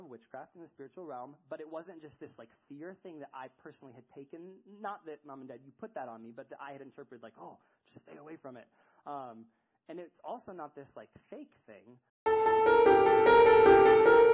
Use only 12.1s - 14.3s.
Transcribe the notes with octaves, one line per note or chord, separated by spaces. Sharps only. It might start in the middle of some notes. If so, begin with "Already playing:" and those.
A4
A4
A#4
G4
A4
A#4
A4
G4
A4
A#4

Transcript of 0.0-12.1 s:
witchcraft in the spiritual realm, but it wasn't just this like fear thing that I personally had taken. Not that mom and dad you put that on me, but that I had interpreted like, oh, just stay away from it. Um, and it's also not this like fake thing,